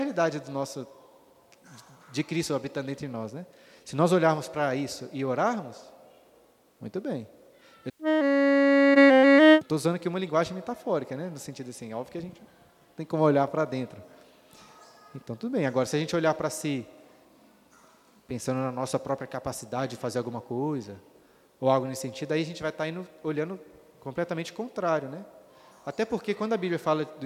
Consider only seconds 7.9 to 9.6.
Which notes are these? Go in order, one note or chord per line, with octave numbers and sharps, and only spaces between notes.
D#4
C#4
C#4
C4
C#4
D#4